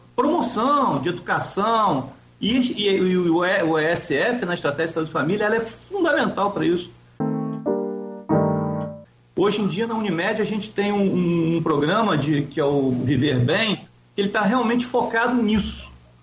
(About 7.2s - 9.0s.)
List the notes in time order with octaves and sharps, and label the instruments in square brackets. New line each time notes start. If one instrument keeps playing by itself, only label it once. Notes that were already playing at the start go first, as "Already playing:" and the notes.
Already playing: [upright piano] D#3 A3 C4
G3 A#3 D4
G2 D#3 A3 D#4